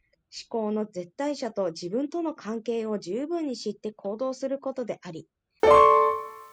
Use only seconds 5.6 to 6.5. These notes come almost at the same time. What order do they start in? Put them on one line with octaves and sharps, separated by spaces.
A4 D5 C6 C#6